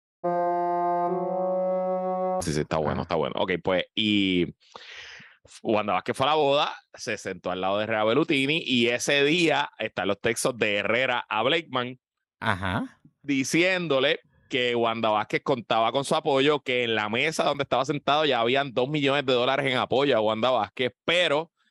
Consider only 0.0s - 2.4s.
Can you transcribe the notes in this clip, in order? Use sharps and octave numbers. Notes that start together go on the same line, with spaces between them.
F3
F#3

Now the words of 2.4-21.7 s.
Sí, sí, está bueno, está bueno. Ok, pues, y Wanda Vázquez fue a la boda, se sentó al lado de Herrera Bellutini y ese día están los textos de Herrera a Blakeman Ajá. diciéndole que Wanda Vázquez contaba con su apoyo, que en la mesa donde estaba sentado ya habían dos millones de dólares en apoyo a Wanda Vázquez, pero